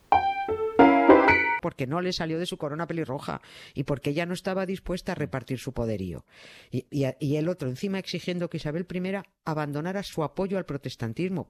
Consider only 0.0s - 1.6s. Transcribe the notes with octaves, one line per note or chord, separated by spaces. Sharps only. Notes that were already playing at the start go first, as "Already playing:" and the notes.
G5
A4
C#4 E4 A#4 F5
C#4 D#4 E4 G4 B4 C5
A#5 F#6 B6 C#7 D7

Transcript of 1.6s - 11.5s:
Porque no le salió de su corona pelirroja y porque ella no estaba dispuesta a repartir su poderío. Y, el otro encima exigiendo que Isabel I abandonara su apoyo al protestantismo.